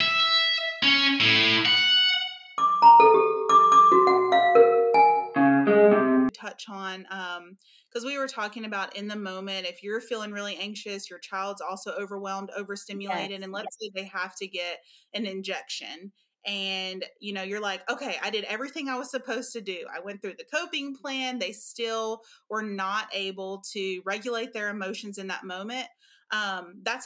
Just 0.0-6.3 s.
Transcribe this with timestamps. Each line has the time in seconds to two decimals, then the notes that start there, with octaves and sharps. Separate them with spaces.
0.01 E5
0.83 C#4
1.20 A2
1.65 F#5
2.58 D6
2.82 A#5
3.00 A4
3.14 G4
3.49 D6
3.72 D6
3.92 F#4
4.07 F#5
4.32 F5
4.55 A#4
4.94 G#5
5.36 C#3
5.67 G#3
5.91 C3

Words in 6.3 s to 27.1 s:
touch on because um, we were talking about in the moment if you're feeling really anxious your child's also overwhelmed overstimulated yes. and let's say they have to get an injection and you know you're like okay i did everything i was supposed to do. I went through the coping plan. They still were not able to regulate their emotions in that moment. Um, that's